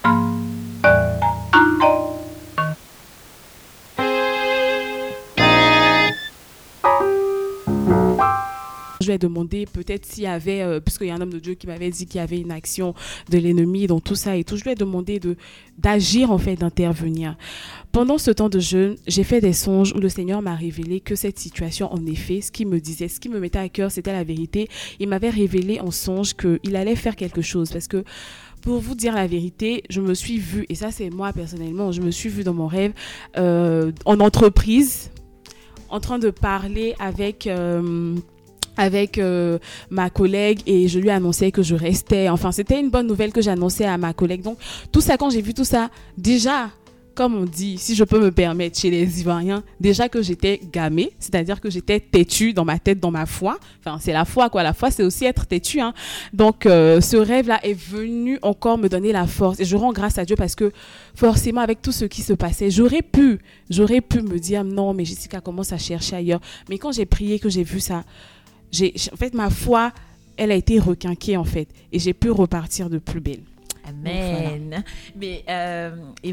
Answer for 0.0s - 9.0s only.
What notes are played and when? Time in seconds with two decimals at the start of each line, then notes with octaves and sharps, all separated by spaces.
0.04 G#2 F3 A#3 B5 C6 F6
0.84 E2 A2 E3 G3 D5 F#6
1.22 G#5 A#5
1.53 D4 D#4 F4 A#5 C#6 F#6
1.80 D5 D#5 G5 A#5 C6
2.58 D#3 C#6
3.99 C4 G#4 C5
5.38 A#1 C4 D#4 G#4 G5 A6
6.84 C#5 G#5 A#5 B5 D6 D#6
7.00 G4
7.67 C#2
7.87 B1 F#3
8.19 G5 C6 D6 E6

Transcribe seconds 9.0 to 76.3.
Je lui ai demandé peut-être s'il y avait, euh, puisqu'il y a un homme de Dieu qui m'avait dit qu'il y avait une action de l'ennemi dans tout ça et tout. Je lui ai demandé de d'agir en fait, d'intervenir. Pendant ce temps de jeûne, j'ai fait des songes où le Seigneur m'a révélé que cette situation, en effet, ce qui me disait, ce qui me mettait à cœur, c'était la vérité. Il m'avait révélé en songe qu'il allait faire quelque chose parce que pour vous dire la vérité, je me suis vue, et ça c'est moi personnellement, je me suis vue dans mon rêve euh, en entreprise, en train de parler avec... Euh, avec euh, ma collègue et je lui annonçais que je restais. Enfin, c'était une bonne nouvelle que j'annonçais à ma collègue. Donc, tout ça, quand j'ai vu tout ça, déjà, comme on dit, si je peux me permettre chez les Ivoiriens, déjà que j'étais gamée, c'est-à-dire que j'étais têtue dans ma tête, dans ma foi. Enfin, c'est la foi, quoi. La foi, c'est aussi être têtue. Hein. Donc, euh, ce rêve-là est venu encore me donner la force. Et je rends grâce à Dieu parce que forcément, avec tout ce qui se passait, j'aurais pu, j'aurais pu me dire non, mais Jessica commence à chercher ailleurs. Mais quand j'ai prié, que j'ai vu ça, j'ai, en fait, ma foi, elle a été requinquée, en fait. Et j'ai pu repartir de plus belle. Amen. Mais euh,